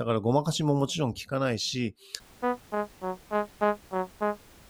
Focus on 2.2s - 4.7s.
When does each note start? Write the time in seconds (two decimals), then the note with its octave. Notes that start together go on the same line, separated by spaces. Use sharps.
2.43 B3
2.72 G#3
3.02 F#3
3.32 G#3
3.61 G#3
3.92 F#3
4.21 G#3